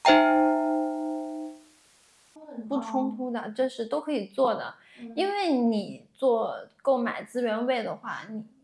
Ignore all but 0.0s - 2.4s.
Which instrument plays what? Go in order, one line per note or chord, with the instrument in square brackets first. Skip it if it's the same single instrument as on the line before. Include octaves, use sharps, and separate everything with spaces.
[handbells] D#4 C5 E5 G5 A#5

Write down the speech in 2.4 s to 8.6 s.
不冲突的，这是都可以做的。因为你做购买资源位的话，你